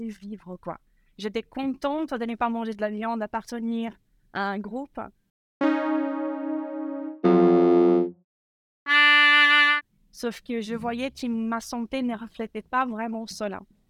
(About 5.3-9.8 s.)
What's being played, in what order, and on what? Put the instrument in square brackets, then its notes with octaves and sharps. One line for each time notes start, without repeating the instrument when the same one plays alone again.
[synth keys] C#4 D#4
[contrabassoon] F2 [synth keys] F3 F#3
[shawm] D4